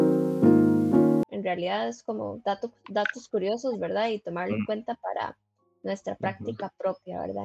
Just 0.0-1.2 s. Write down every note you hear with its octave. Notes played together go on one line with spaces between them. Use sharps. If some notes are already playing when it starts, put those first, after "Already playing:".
Already playing: D#3 F#3 C4 D#4 A#4
G#2 D#3 A#3 F4 A#4
D#3 A#3 C#4 F4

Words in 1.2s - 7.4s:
En realidad es como datos, datos curiosos, ¿verdad? Y tomarlo en cuenta para nuestra práctica propia, ¿verdad?